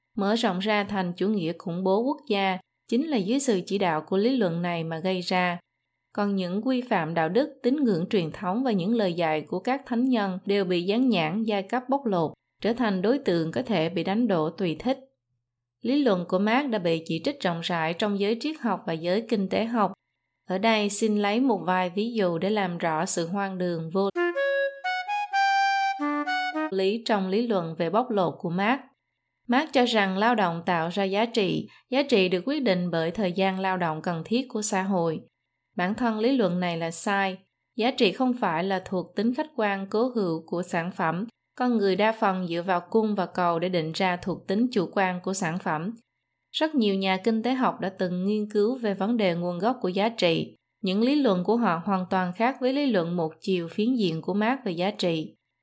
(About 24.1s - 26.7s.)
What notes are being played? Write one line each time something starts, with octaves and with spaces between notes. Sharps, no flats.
F4
C#5
F#5
G#5
G5
D4
F#5
D#4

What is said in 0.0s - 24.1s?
mở rộng ra thành chủ nghĩa khủng bố quốc gia, chính là dưới sự chỉ đạo của lý luận này mà gây ra còn những quy phạm đạo đức, tín ngưỡng truyền thống và những lời dạy của các thánh nhân đều bị dán nhãn giai cấp bóc lột, trở thành đối tượng có thể bị đánh đổ tùy thích. Lý luận của Marx đã bị chỉ trích rộng rãi trong giới triết học và giới kinh tế học. Ở đây xin lấy một vài ví dụ để làm rõ sự hoang đường vô